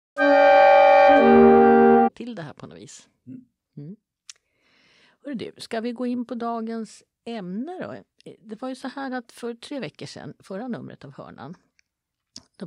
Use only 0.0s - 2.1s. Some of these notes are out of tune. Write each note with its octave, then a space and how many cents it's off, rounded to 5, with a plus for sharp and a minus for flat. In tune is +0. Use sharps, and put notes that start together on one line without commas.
C#4 +40 D#5 -30 G5 +0
A#3 +0 G4 +0